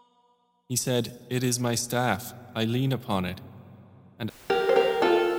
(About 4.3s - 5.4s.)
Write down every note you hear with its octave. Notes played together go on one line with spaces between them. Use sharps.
G4 A#4
C5
G4 A#4
F4 A4